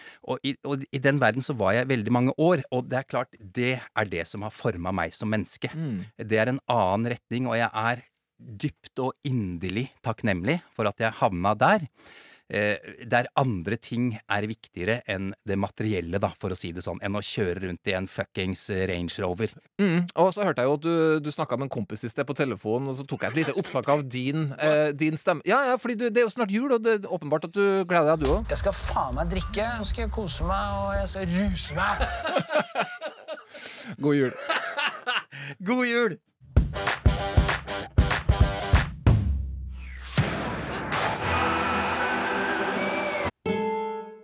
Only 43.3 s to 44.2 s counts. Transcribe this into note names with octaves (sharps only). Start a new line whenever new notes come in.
G#3 A4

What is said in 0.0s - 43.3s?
Og i, og i den verden så var jeg veldig mange år, og det er klart, det er det som har forma meg som menneske. Det er en annen retning, og jeg er dypt og inderlig takknemlig for at jeg havna der. Eh, der andre ting er viktigere enn det materielle, da, for å si det sånn, enn å kjøre rundt i en fuckings Range Rover. Mm. Og så hørte jeg jo at du, du snakka med en kompis i sted på telefonen, og så tok jeg et lite opptak av din, eh, din stemme. Ja, ja, fordi du, det er jo snart jul, og det er åpenbart at du gleder deg, du òg. Jeg skal faen meg drikke, så skal jeg kose meg, og jeg skal ruse meg. God jul. God jul!